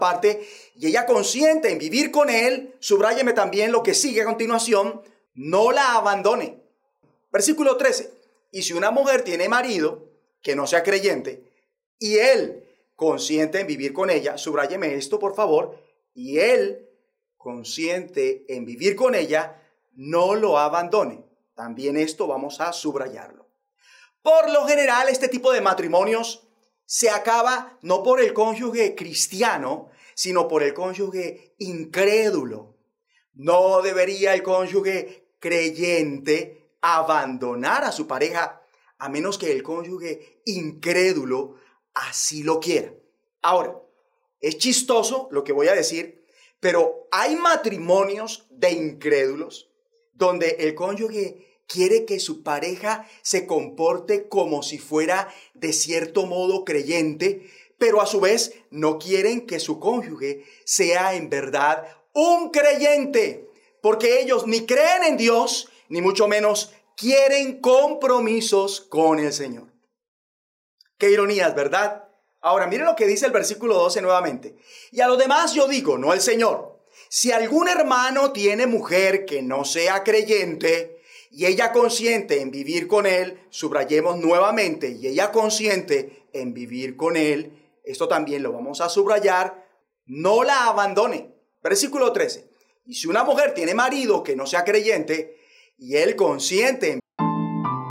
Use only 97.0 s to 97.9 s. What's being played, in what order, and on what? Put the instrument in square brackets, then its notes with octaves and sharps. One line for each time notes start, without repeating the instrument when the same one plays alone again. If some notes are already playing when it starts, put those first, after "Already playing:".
[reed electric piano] E3 A3 D4 [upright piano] A5 C6
[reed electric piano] C3 [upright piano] B5 D6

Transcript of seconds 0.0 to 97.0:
parte, y ella consiente en vivir con él, subrayeme también lo que sigue a continuación, no la abandone. Versículo 13. Y si una mujer tiene marido que no sea creyente y él consiente en vivir con ella, subrayeme esto por favor, y él consiente en vivir con ella, no lo abandone. También esto vamos a subrayarlo. Por lo general, este tipo de matrimonios se acaba no por el cónyuge cristiano, sino por el cónyuge incrédulo. No debería el cónyuge creyente abandonar a su pareja a menos que el cónyuge incrédulo así lo quiera. Ahora, es chistoso lo que voy a decir, pero hay matrimonios de incrédulos donde el cónyuge quiere que su pareja se comporte como si fuera de cierto modo creyente, pero a su vez no quieren que su cónyuge sea en verdad un creyente, porque ellos ni creen en Dios, ni mucho menos quieren compromisos con el Señor. Qué ironías, ¿verdad? Ahora, mire lo que dice el versículo 12 nuevamente. Y a los demás yo digo, no el Señor. Si algún hermano tiene mujer que no sea creyente y ella consiente en vivir con él, subrayemos nuevamente, y ella consiente en vivir con él, esto también lo vamos a subrayar, no la abandone. Versículo 13. Y si una mujer tiene marido que no sea creyente y él consiente en